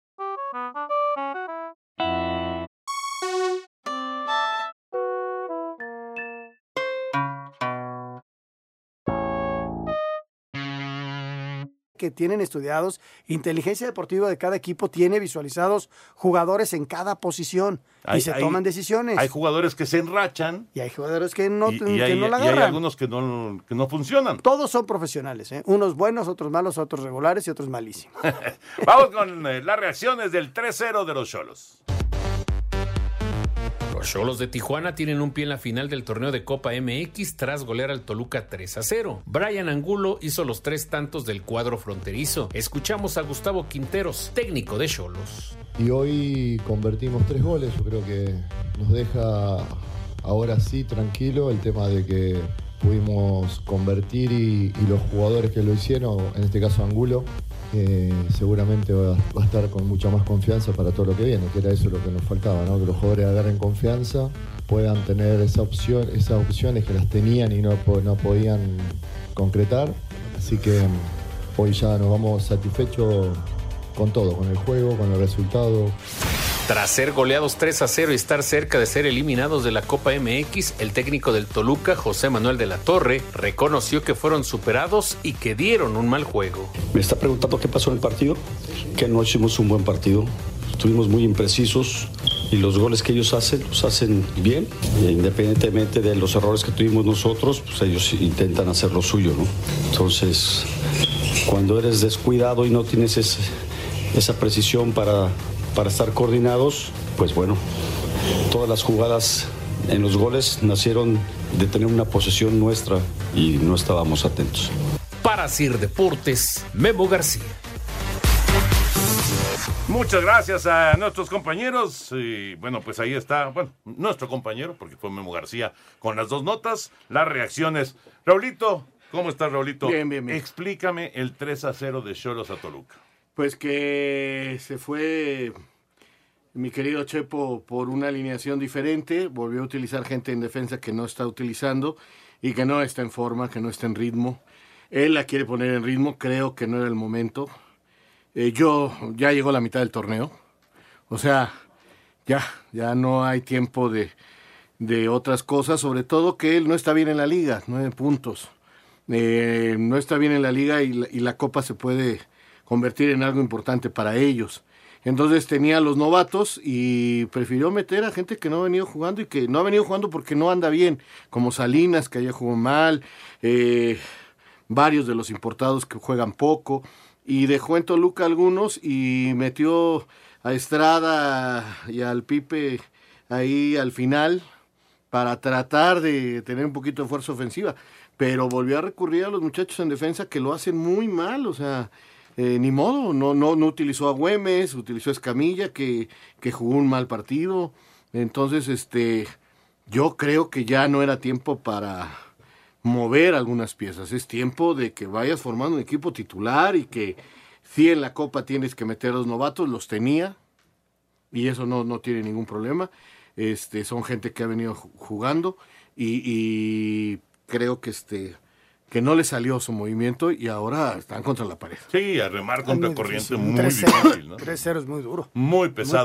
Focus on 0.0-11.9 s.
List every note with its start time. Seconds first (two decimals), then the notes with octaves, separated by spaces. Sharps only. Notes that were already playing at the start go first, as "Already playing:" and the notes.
0.19 G4
0.37 C#5
0.53 B3
0.75 D4
0.89 D5
1.16 C#4
1.34 F#4
1.48 E4
2.00 F2 E4 F#5
2.87 C#6
3.22 F#4
3.86 C4 D5
4.28 E5 A5
4.94 F#4 B4
5.49 E4
5.80 A#3 A6
6.16 A6 E7
6.76 C5
7.13 C#3
7.61 B2
9.07 A1 E2 C#5
9.87 D#5
10.54 C#3